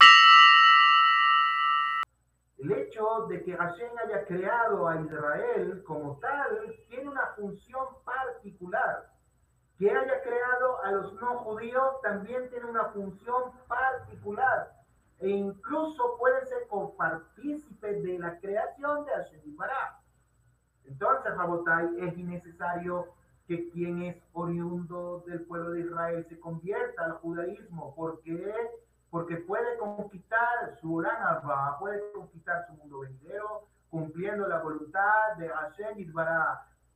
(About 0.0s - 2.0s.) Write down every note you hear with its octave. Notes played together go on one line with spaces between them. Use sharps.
D6 E6 A#6 B6 F7 F#7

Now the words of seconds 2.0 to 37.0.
El hecho de que Hashem haya creado a Israel como tal tiene una función particular. Que haya creado a los no judíos también tiene una función particular. E incluso puede ser copartícipe de la creación de Hashem Bará. Entonces, Rabotai, es innecesario que quien es oriundo del pueblo de Israel se convierta al judaísmo, porque porque puede conquistar su Urana, puede conquistar su mundo venidero, cumpliendo la voluntad de Hashem Itbará.